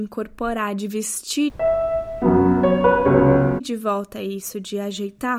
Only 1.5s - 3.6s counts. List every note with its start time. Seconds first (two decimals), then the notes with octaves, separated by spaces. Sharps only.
1.59 E5
2.22 F#2 F#3 B3
2.63 C#5
2.84 B4
3.05 C#2 C#3 F#3 B3 C#5